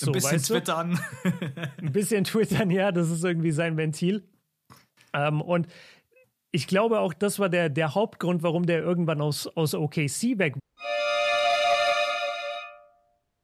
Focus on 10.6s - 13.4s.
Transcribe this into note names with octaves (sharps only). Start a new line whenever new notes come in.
D5 F5 D#6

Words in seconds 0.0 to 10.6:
So, ein bisschen weißt du? twittern. ein bisschen twittern, ja, das ist irgendwie sein Ventil. Ähm, und ich glaube auch, das war der, der Hauptgrund, warum der irgendwann aus, aus OKC weg